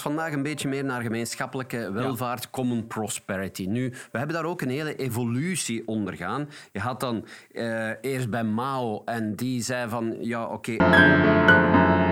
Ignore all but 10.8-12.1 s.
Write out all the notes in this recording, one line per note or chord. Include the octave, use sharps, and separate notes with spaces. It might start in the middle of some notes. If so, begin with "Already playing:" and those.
Already playing: F#2 D3 F3 A3
G#6
D3 G6
A3
F3 F#6
F#2